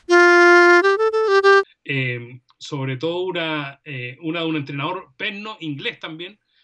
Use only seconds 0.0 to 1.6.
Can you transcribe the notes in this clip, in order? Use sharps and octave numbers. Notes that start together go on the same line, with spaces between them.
F4
G4
A4
A4
G4
G4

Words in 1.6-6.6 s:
eh, sobre todo una, eh, una de un entrenador perno inglés también